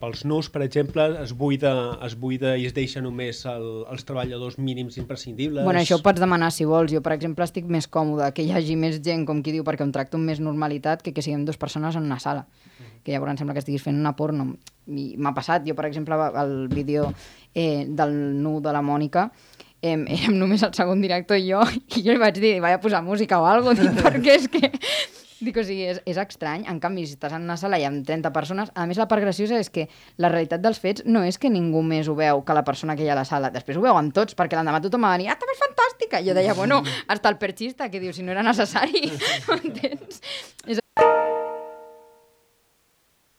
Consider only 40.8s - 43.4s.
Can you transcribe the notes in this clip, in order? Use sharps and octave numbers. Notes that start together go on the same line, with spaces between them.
A#4 D#5 A5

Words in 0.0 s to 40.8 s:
pels nous, per exemple, es buida, es buida i es deixa només el, els treballadors mínims imprescindibles? Bueno, això ho pots demanar si vols. Jo, per exemple, estic més còmode que hi hagi més gent, com qui diu, perquè em tracto amb més normalitat que que siguem dues persones en una sala. Que llavors em sembla que estiguis fent una porno. I m'ha passat. Jo, per exemple, el vídeo eh, del nu de la Mònica, eh, érem només el segon director i jo, i jo li vaig dir, vaig a posar música o alguna cosa, perquè és que... Dic, o sigui, és, és estrany. En canvi, si estàs en una sala i amb 30 persones... A més, la part graciosa és que la realitat dels fets no és que ningú més ho veu que la persona que hi ha a la sala. Després ho veuen tots, perquè l'endemà tothom va venir, ah, també és fantàstica! I jo deia, bueno, hasta el perxista, que diu, si no era necessari, m'entens? És